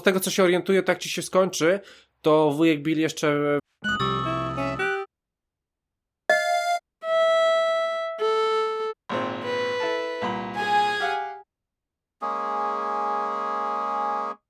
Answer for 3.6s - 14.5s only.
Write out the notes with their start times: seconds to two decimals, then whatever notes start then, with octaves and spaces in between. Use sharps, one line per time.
3.84 F1 G#3 D#6 F#6 F#7
4.00 C2 C3 F3 G3 C#6 D#6 E6 A6
4.25 E4
4.57 C#4 E5
4.79 G4 F#6
6.30 D#5 F5
7.06 E5
8.20 A4
9.09 G#1 A#2 C4
9.44 B4
9.80 E4 A4 A5
10.22 C2 A#2 B5
10.55 G#4 G#5
11.00 G4 F5 F#5
12.22 G#3 A#3 C#4 G#4